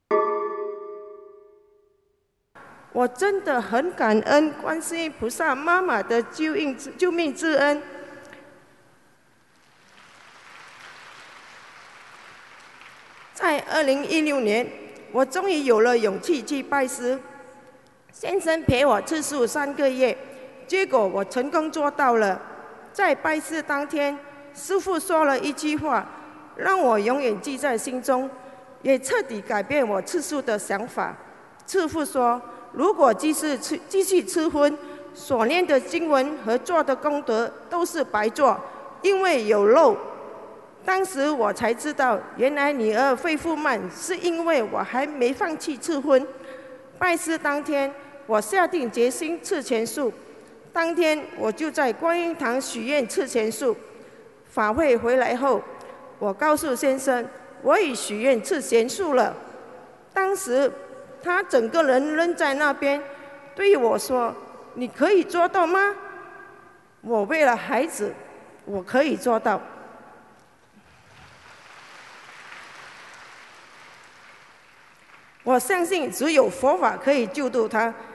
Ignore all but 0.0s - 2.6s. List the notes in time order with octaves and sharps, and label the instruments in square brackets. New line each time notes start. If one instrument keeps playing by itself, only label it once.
[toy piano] F4 G4 G#4 D#5 A5 D6